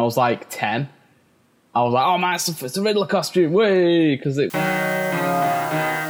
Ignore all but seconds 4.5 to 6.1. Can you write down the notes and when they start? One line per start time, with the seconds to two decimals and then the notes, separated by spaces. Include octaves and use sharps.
4.54 D#3 F#3
5.12 C#3 F3
5.41 B2 D#3
5.71 B2 D#3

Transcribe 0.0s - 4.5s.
was like 10, I was like, oh man, it's a, it's a Riddler costume, way, because it